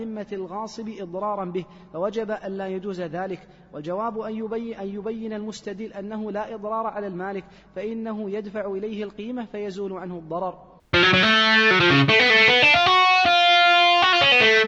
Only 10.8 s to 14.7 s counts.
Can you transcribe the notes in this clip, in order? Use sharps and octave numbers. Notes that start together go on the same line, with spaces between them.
F3
F#3
F#3
A3
F#3
F3
C#3
A3
B3
A3
B3
D4
F4
F#4
F4
F#4
F4
C#4
B3
A3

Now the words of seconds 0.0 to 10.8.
ذمة الغاصب إضرارا به فوجب أن لا يجوز ذلك. والجواب أن يبين, أن يبين المستدل أنه لا إضرار على المالك فإنه يدفع إليه القيمة فيزول عنه الضرر.